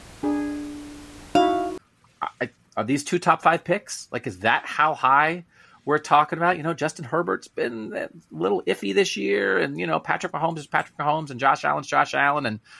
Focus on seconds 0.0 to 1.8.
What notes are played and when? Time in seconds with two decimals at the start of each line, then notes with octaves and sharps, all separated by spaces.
0.23 D4 G#4
1.35 D#4 E4 F#4 F5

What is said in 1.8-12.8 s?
I, are these two top five picks? Like, is that how high we're talking about? You know, Justin Herbert's been a little iffy this year, and you know, Patrick Mahomes is Patrick Mahomes, and Josh Allen's Josh Allen, and